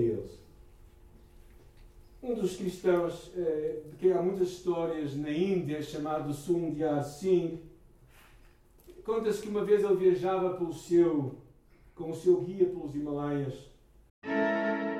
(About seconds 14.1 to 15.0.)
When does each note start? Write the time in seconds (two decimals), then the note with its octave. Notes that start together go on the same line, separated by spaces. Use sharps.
14.27 G#3 C#4 E4 A4 A#4